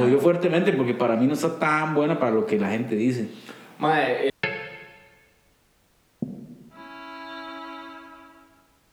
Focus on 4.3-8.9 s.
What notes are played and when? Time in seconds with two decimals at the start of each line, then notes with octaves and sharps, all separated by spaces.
4.43 F4 G#4 A4 C5 C#5
6.73 C#4 E4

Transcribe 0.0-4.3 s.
jodió fuertemente porque para mí no está tan buena para lo que la gente dice. Mae,